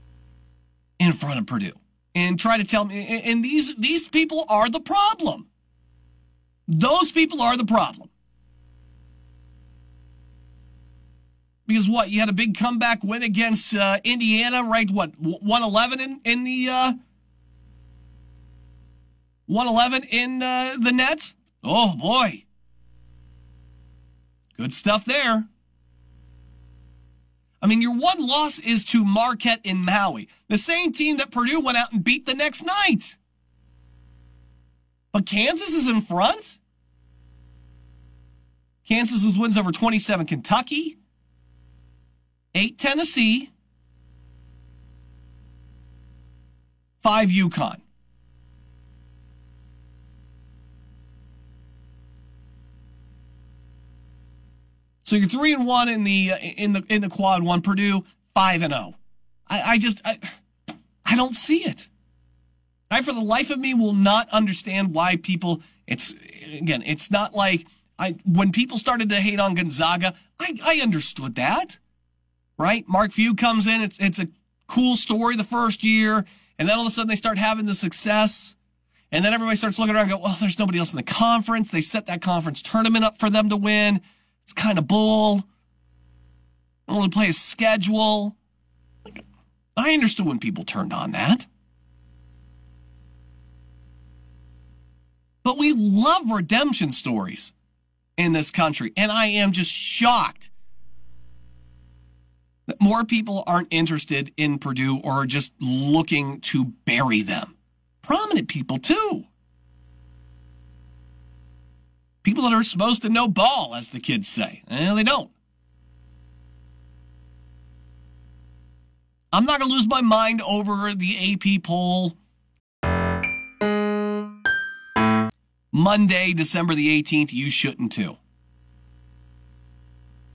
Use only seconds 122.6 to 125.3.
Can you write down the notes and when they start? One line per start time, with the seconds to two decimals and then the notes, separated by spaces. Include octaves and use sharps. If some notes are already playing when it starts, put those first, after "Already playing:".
122.83 F1
123.23 D7
123.61 G#3
124.45 G6
124.96 A2